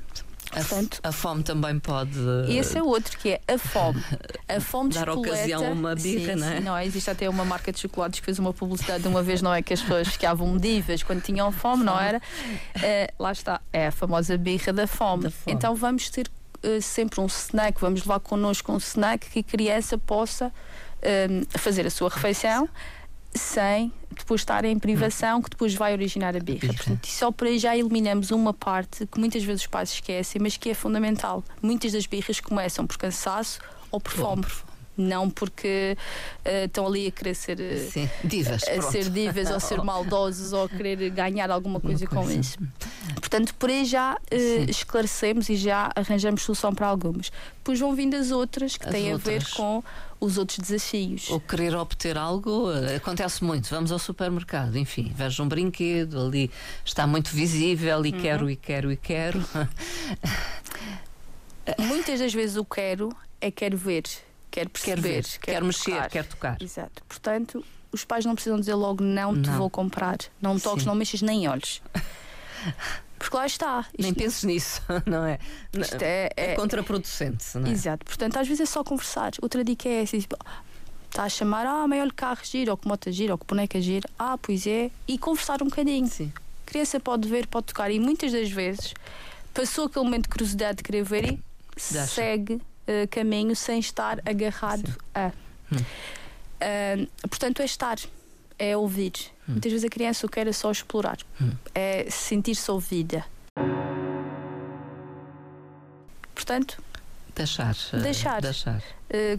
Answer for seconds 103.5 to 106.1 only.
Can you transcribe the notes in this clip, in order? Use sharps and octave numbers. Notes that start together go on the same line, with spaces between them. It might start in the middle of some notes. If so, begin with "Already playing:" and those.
G1 F#2 B2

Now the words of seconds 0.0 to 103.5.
Portanto, a, fome também pode. Esse é outro, que é a fome. A fome Dar ocasião a uma birra, sim, não é? Sim, não, existe até uma marca de chocolates que fez uma publicidade de uma vez, não é? Que as pessoas ficavam medivas quando tinham fome, não era? Uh, lá está, é a famosa birra da fome. da fome. Então vamos ter uh, sempre um snack, vamos levar connosco um snack que a criança possa uh, fazer a sua refeição sem depois estar em privação que depois vai originar a birra. Portanto, só por aí já eliminamos uma parte que muitas vezes os pais esquecem, mas que é fundamental. Muitas das birras começam por cansaço ou por fome. Bom, não porque uh, estão ali a querer ser uh, Sim, divas, a, ser divas ou ser maldosos ou a querer ganhar alguma coisa, coisa. com isso. Portanto, por aí já uh, esclarecemos e já arranjamos solução para algumas. Depois vão vindo as outras que as têm outras. a ver com os outros desafios. Ou querer obter algo, acontece muito. Vamos ao supermercado, enfim, vejo um brinquedo ali, está muito visível e uhum. quero, e quero, e quero. Muitas das vezes o quero é quero ver quer perceber, quer, quer, quer mexer, quer tocar. Exato. Portanto, os pais não precisam dizer logo não, te Não. vou comprar. Não toques, Sim. não mexes nem olhos. Porque lá está. Isto, Nem penses nisso, não é? isto é, É é- contraproducente, não é? Exato. Portanto, às vezes é só conversar. Outra dica é essa. Tipo, está a chamar, ah, maior carro gira, ou que moto gira, ou que boneca gira. Ah, pois é. E conversar um bocadinho. Sim. A criança pode ver, pode tocar. E muitas das vezes passou aquele momento de curiosidade de querer ver e Deixa. segue eh, caminho sem estar agarrado a. Hum. Ah, portanto, é estar, é ouvir. Muitas vezes a criança o que quer é só explorar, Hum. é sentir-se ouvida.